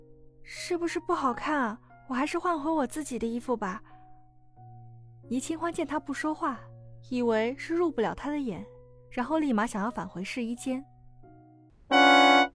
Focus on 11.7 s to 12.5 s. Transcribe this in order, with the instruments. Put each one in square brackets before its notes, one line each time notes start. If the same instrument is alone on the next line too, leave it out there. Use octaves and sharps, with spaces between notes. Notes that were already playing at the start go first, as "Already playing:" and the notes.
[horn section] C#4 D4 F4 B4 F#5